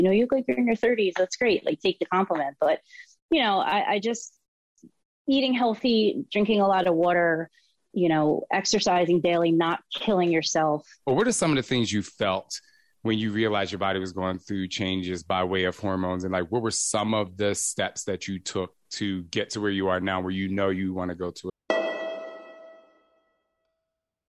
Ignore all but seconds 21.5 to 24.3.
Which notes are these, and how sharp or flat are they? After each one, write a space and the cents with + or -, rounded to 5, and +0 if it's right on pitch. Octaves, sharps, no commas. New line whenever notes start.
E5 -25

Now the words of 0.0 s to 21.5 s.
know, you look like you're in your 30s. That's great. Like, take the compliment. But, you know, I, I just eating healthy, drinking a lot of water, you know, exercising daily, not killing yourself. Well, what are some of the things you felt when you realized your body was going through changes by way of hormones? And like, what were some of the steps that you took to get to where you are now, where you know you want to go to